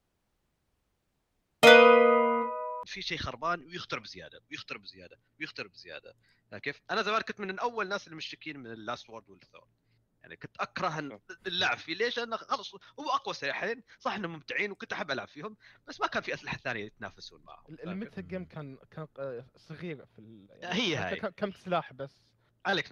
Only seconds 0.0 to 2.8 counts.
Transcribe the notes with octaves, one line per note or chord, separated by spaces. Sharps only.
A#3 B4 D#5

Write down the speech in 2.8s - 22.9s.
في شيء خربان ويخترب زيادة ويخترب زيادة ويخترب زيادة. يعني كيف؟ أنا زمان كنت من أول الناس اللي مشتكين من ال Last Word وال Thorn. يعني كنت أكره اللعب فيه. ليش؟ لأنه خلص هو أقوى سلاحين. صح إنهم ممتعين وكنت أحب ألعب فيهم بس ما كان في أسلحة ثانية يتنافسون معهم. ال meta game كان كان صغير في ال... هي كان- هاي. كم سلاح بس. عليك